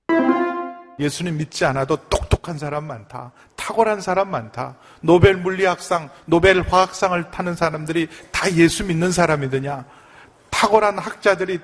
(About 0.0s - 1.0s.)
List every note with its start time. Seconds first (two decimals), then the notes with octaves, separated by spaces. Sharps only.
0.09 E4
0.19 C4
0.29 F4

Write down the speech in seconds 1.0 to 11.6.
예수님 믿지 않아도 똑똑한 사람 많다. 탁월한 사람 많다. 노벨 물리학상, 노벨 화학상을 타는 사람들이 다 예수 믿는 사람이더냐? 탁월한 학자들이